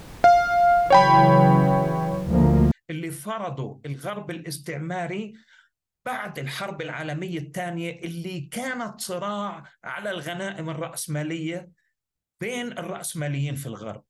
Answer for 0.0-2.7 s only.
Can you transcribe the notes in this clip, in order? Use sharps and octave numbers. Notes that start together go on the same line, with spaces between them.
F5
C#3 E3 F#3 C#5 G5 B5
D2 F3 A#3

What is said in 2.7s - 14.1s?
اللي فرضه الغرب الاستعماري بعد الحرب العالمية الثانية اللي كانت صراع على الغنائم الرأسمالية بين الرأسماليين في الغرب.